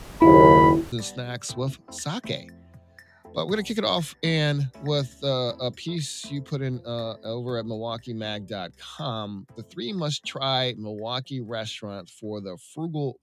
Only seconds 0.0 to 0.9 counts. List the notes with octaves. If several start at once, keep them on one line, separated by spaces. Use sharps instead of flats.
F#1 D#2 E4 B5